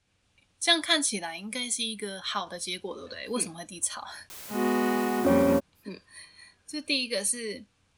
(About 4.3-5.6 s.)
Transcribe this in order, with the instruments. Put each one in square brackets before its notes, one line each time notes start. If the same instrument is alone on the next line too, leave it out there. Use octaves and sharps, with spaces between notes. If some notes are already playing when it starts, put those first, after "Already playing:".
[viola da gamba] G#3 B3 F#4
[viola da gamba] F2 G3 A#3 [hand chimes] C#4 C#5